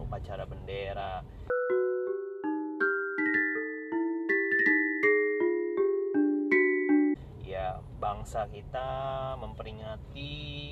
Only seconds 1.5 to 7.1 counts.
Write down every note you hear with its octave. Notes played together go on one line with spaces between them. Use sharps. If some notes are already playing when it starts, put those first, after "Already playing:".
Already playing: B4 E6 F#6
F#4
G4
D#4
G4 F6 G6
D#4 B6
A#6
A6 B6
A4
E4
G4 A6 B6
A6
A#6
D#4 A6 B6
G#4 A#6 C7
F4
G4
D4
F#4 B6 C#7
D4